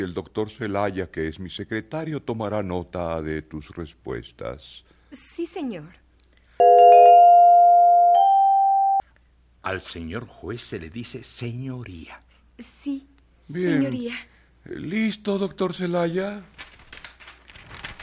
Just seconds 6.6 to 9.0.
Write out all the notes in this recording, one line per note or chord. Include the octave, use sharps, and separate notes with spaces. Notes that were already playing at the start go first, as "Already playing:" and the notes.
Already playing: G#4 B4 F5
F5
D#5
F5
G5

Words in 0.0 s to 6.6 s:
el doctor Celaya, que es mi secretario, tomará nota de tus respuestas. Sí, señor.